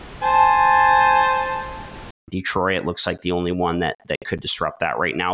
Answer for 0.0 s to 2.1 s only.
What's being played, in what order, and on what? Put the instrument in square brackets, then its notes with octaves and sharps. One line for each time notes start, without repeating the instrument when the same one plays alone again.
[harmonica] C5 G#5 A5